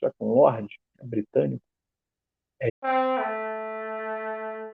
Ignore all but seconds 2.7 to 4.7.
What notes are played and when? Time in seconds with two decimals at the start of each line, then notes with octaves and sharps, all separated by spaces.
2.83 C4
3.18 A3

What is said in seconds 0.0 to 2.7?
que um Lord é britânico é